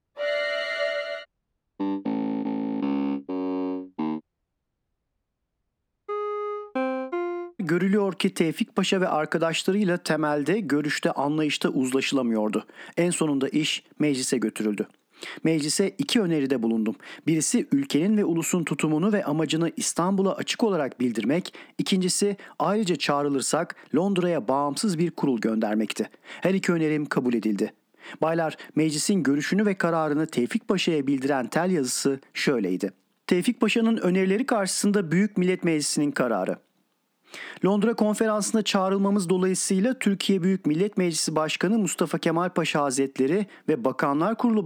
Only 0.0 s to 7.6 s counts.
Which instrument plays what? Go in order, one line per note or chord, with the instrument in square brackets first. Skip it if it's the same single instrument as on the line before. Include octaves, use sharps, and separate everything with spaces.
[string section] D5 E5 F6 F#6 A#6 C7
[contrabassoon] G2
A1
A1
C#2
F#2
D#2
[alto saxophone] G#4
C4
F4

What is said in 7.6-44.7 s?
görülüyor ki Tevfik Paşa ve arkadaşlarıyla temelde, görüşte, anlayışta uzlaşılamıyordu. En sonunda iş meclise götürüldü. Meclise iki öneride bulundum. Birisi ülkenin ve ulusun tutumunu ve amacını İstanbul'a açık olarak bildirmek, ikincisi ayrıca çağrılırsak Londra'ya bağımsız bir kurul göndermekti. Her iki önerim kabul edildi. Baylar, meclisin görüşünü ve kararını Tevfik Paşa'ya bildiren tel yazısı şöyleydi. Tevfik Paşa'nın önerileri karşısında Büyük Millet Meclisi'nin kararı. Londra konferansına çağrılmamız dolayısıyla Türkiye Büyük Millet Meclisi Başkanı Mustafa Kemal Paşa Hazretleri ve Bakanlar Kurulu